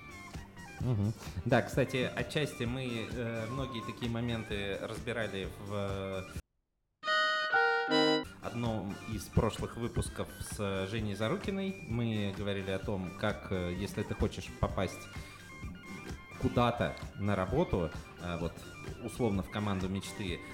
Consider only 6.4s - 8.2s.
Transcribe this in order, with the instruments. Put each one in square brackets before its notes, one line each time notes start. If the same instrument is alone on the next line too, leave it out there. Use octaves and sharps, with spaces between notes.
[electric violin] D#5 F#6
[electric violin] A#4 [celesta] G5 F6 F#6
[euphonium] D#3 [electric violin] C4 B5